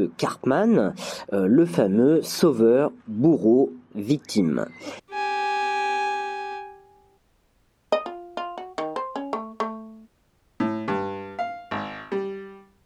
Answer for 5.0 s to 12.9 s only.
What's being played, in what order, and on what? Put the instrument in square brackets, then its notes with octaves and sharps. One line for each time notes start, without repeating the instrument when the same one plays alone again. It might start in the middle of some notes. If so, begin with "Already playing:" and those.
[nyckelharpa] G4 G#5
[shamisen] D#5
F4
F4
F#4
D#3
C5
C#4
A3
A3
[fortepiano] A2
G2
F5
G#1
G3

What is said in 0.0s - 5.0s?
de Cartman, euh, le fameux sauveur, bourreau, victime.